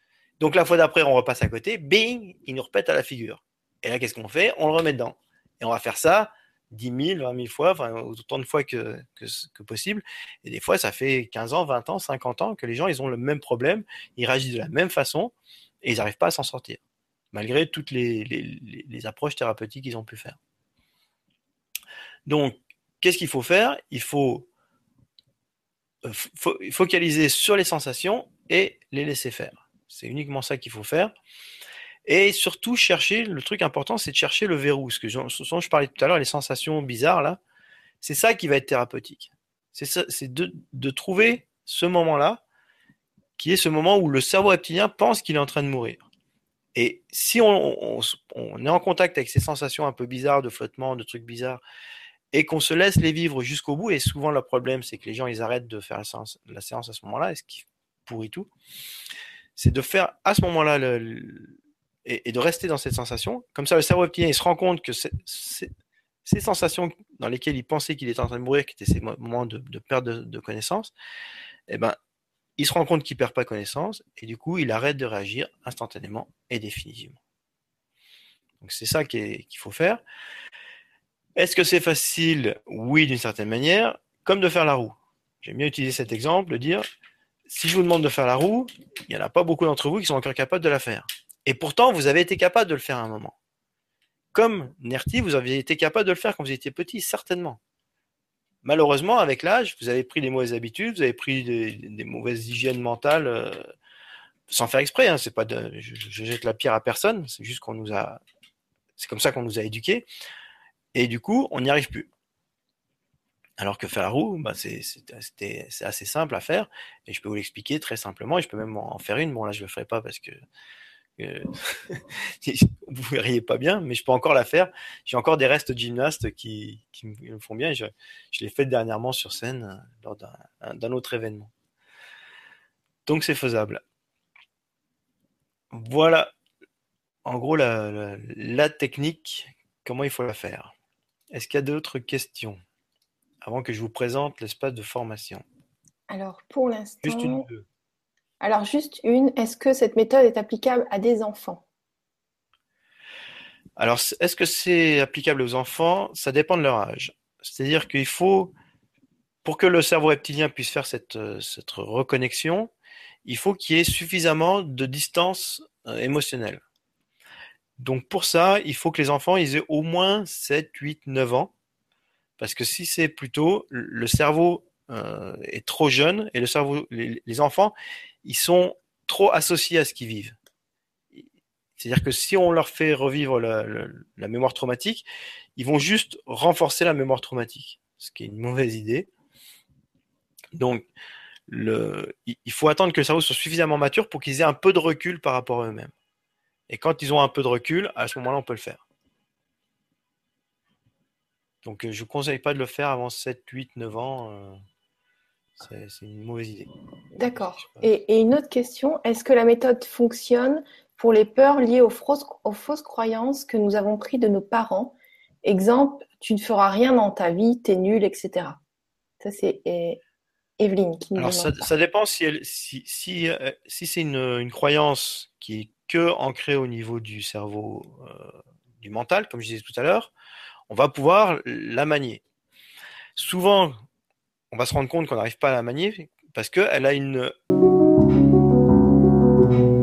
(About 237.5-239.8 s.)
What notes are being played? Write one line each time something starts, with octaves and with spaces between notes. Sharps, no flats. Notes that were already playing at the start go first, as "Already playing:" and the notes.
Already playing: C#3 F#3 D#4 F#4
F#4
D#4
C#2
C#3
F#4
B3
C#2
C#3
F#4
B3
B2
B3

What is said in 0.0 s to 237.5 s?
Donc la fois d'après, on repasse à côté, bing, il nous repète à la figure. Et là, qu'est-ce qu'on fait? On le remet dedans. Et on va faire ça 10 000, 20 000 fois, autant de fois que, possible. Et des fois, ça fait 15 ans, 20 ans, 50 ans que les gens, ils ont le même problème, ils réagissent de la même façon et ils n'arrivent pas à s'en sortir, malgré toutes les approches thérapeutiques qu'ils ont pu faire. Donc, qu'est-ce qu'il faut faire? Il faut euh, focaliser sur les sensations et les laisser faire. C'est uniquement ça qu'il faut faire. Et surtout, chercher, le truc important, c'est de chercher le verrou. Ce que je, je parlais tout à l'heure, les sensations bizarres, là, c'est ça qui va être thérapeutique. C'est de, de trouver ce moment-là, qui est ce moment où le cerveau reptilien pense qu'il est en train de mourir. Et si on, est en contact avec ces sensations un peu bizarres de flottement, de trucs bizarres, et qu'on se laisse les vivre jusqu'au bout, et souvent le problème, c'est que les gens, ils arrêtent de faire la séance, la séance à ce moment-là, et ce qui pourrit tout, c'est de faire à ce moment-là le, et, de rester dans cette sensation. Comme ça, le cerveau reptilien, il se rend compte que ces sensations dans lesquelles il pensait qu'il était en train de mourir, qui étaient ces moments de, perte de, connaissance, eh ben, il se rend compte qu'il perd pas connaissance et du coup, il arrête de réagir instantanément et définitivement. Donc c'est ça qu'il faut faire. Est-ce que c'est facile? Oui, d'une certaine manière, comme de faire la roue. J'aime bien utiliser cet exemple, de dire, si je vous demande de faire la roue, il n'y en a pas beaucoup d'entre vous qui sont encore capables de la faire. Et pourtant, vous avez été capable de le faire à un moment. Comme Nerti, vous aviez été capable de le faire quand vous étiez petit, certainement. Malheureusement, avec l'âge, vous avez pris des mauvaises habitudes, vous avez pris des, mauvaises hygiènes mentales, euh, sans faire exprès. Hein, c'est pas de, je, jette la pierre à personne. C'est juste qu'on nous a, c'est comme ça qu'on nous a éduqués. Et du coup, on n'y arrive plus. Alors que faire la roue, bah c'est assez simple à faire, et je peux vous l'expliquer très simplement, et je peux même en faire une. Bon là, je le ferai pas parce que vous verriez pas bien, mais je peux encore la faire. J'ai encore des restes de gymnastes qui, me font bien. je, l'ai fait dernièrement sur scène euh, lors d'un autre événement. Donc c'est faisable. Voilà, en gros, la, la, technique, comment il faut la faire. Est-ce qu'il y a d'autres questions avant que je vous présente l'espace de formation? Alors, pour l'instant. Alors, juste une, est-ce que cette méthode est applicable à des enfants? Alors, est-ce que c'est applicable aux enfants? Ça dépend de leur âge. C'est-à-dire qu'il faut, pour que le cerveau reptilien puisse faire cette, cette reconnexion, il faut qu'il y ait suffisamment de distance euh, émotionnelle. Donc pour ça, il faut que les enfants aient au moins 7, 8, 9 ans. Parce que si c'est plus tôt, le cerveau euh, est trop jeune et les, enfants, ils sont trop associés à ce qu'ils vivent. C'est-à-dire que si on leur fait revivre la, mémoire traumatique, ils vont juste renforcer la mémoire traumatique, ce qui est une mauvaise idée. Donc, il faut attendre que le cerveau soit suffisamment mature pour qu'ils aient un peu de recul par rapport à eux-mêmes. Et quand ils ont un peu de recul, à ce moment-là, on peut le faire. Donc, je ne conseille pas de le faire avant 7, 8, 9 ans. Euh, c'est une mauvaise idée. D'accord. Et, une autre question, est-ce que la méthode fonctionne pour les peurs liées aux fausses, aux fausses croyances que nous avons prises de nos parents? Exemple, tu ne feras rien dans ta vie, tu es nul, etc. Ça, c'est Evelyne qui nous Alors, ça, ça, dépend si, si, si, euh, si c'est une, une, croyance qui est que ancrée au niveau du cerveau, euh, du mental, comme je disais tout à l'heure, on va pouvoir la manier. Souvent, on va se rendre compte qu'on n'arrive pas à la manier parce qu'elle a une,